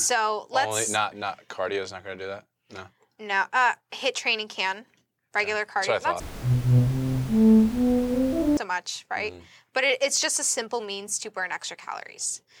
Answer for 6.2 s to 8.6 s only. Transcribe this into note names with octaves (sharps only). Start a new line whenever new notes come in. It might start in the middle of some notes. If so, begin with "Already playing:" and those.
B2
B2
C3
A3
B3
B3
C4
E4
D4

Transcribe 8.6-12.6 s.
So much, right? But it, it's just a simple means to burn extra calories.